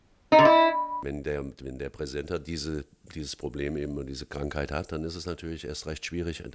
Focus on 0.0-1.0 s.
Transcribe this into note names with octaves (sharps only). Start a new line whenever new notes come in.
D#4
D3
E4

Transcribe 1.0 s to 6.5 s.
Wenn der, wenn der Präsident hat diese dieses Problem eben und diese Krankheit hat, dann ist es natürlich erst recht schwierig und